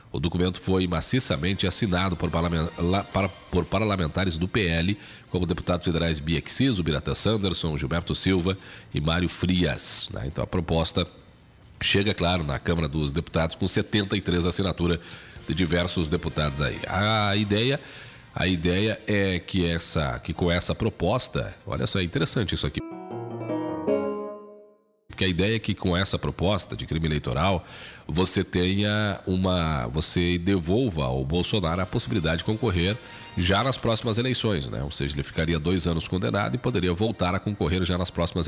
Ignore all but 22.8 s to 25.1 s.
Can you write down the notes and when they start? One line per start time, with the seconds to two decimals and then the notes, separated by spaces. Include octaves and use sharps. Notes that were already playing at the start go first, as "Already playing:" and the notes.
Already playing: E4
22.91 F#3
23.11 A#2
23.30 A#2
23.40 E4
23.49 E3 D#4
23.68 F#2
23.87 G#3 C#4